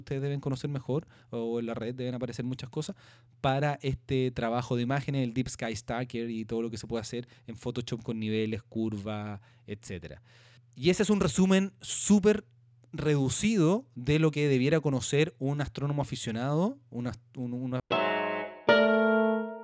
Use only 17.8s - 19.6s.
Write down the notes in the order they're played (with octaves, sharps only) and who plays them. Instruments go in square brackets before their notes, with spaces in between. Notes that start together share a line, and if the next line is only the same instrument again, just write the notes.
[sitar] G#2 F#3 [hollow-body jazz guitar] E5
[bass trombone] A3 [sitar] A#4 [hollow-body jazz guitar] D5